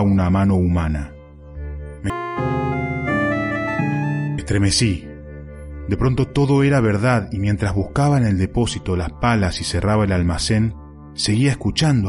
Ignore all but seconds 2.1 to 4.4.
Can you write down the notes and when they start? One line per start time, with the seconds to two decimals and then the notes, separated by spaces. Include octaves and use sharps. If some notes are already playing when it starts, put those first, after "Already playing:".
Already playing: B2 F4 G#4
2.36 E1 D2 C3 G#4
2.71 F5
3.07 A2 G#3 D4 D5
3.31 E5
3.51 D5
3.54 E5
3.67 A5
3.78 D3 G#3 D4 G#5
4.02 A5